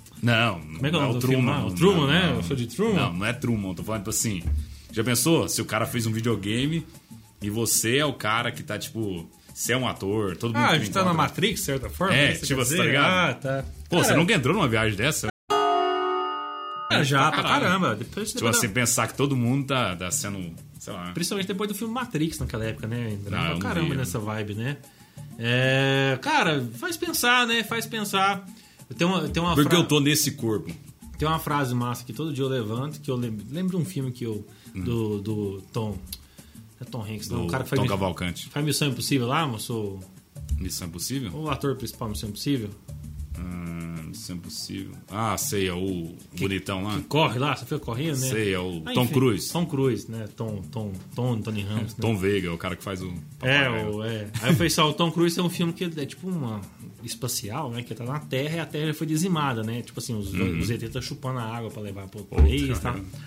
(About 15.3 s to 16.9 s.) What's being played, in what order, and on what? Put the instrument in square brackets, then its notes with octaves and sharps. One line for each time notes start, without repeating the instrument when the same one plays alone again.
[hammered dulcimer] D4 F5 B5 [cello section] F#4 [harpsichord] G#4 [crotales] D#6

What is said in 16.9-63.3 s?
Ah, né? já, pra caramba. Depois, Tipo depois assim, da- pensar que todo mundo tá, tá sendo, sei lá... Principalmente depois do filme Matrix naquela época, né? Entrando Ah, eu pra não caramba vi, nessa vibe, né? É, cara, faz pensar, né? Faz pensar. Tem uma, tem uma Porque fra- eu tô nesse corpo. Tem uma frase massa que todo dia eu levanto, que eu lembro, lembro de um filme que eu. Do, do Tom. É Tom Hanks, não. Do O cara que faz, Tom Cavalcante. faz Missão Impossível lá, moço. Missão Impossível? O ator principal Missão Impossível. Ah, Missão Impossível. Ah, sei, é o bonitão lá. Corre lá, você foi correndo, né? Sei, é o Ah, Tom enfim, Cruise. Tom Cruise, né? Tom, Tom, Tom, Tony Ramos. né? Tom Veiga, o cara que faz o. É, o, é. Aí eu falei só, o Tom Cruise tem um filme que é tipo uma espacial, né? Que tá na Terra e a Terra foi dizimada, né? Tipo assim, os, os ET tá chupando a água pra levar pro país tal.